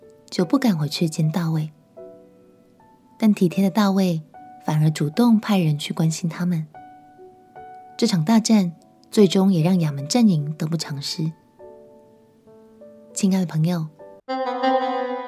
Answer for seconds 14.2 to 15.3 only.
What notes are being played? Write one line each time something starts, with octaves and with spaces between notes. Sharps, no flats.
C4
B3
C4
B3